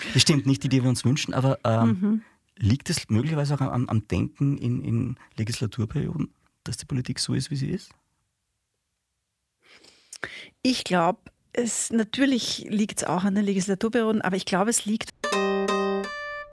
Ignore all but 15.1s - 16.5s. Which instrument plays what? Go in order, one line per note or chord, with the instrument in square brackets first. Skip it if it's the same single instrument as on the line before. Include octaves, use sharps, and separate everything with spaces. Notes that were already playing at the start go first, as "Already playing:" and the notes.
[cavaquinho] D5
[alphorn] G3 [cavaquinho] C5 D#5
[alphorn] G3 [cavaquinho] C5 D#5
[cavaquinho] D5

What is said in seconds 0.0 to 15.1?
das stimmt, nicht die, die wir uns wünschen, aber ähm, mhm. liegt es möglicherweise auch am, am Denken in, in Legislaturperioden, dass die Politik so ist, wie sie ist? Ich glaube, es natürlich liegt es auch an den Legislaturperioden, aber ich glaube, es liegt